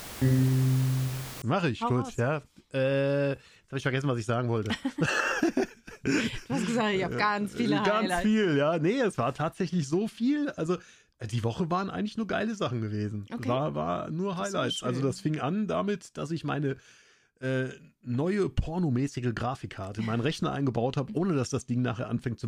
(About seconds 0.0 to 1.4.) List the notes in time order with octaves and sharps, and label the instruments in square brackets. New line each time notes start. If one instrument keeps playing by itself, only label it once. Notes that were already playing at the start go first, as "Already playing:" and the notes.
[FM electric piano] C3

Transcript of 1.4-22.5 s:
Mache ich, Hau gut, raus. ja. Äh, jetzt habe ich vergessen, was ich sagen wollte. Du hast gesagt, ich habe ganz viele Äh, Ganz Highlights. viel, ja. Nee, es war tatsächlich so viel. Also, äh, die Woche waren eigentlich nur geile Sachen gewesen. Okay. War, war nur Highlights. also, das fing an damit, dass ich meine äh, neue pornomäßige Grafikkarte in meinen Rechner eingebaut habe, ohne dass das Ding nachher anfängt zu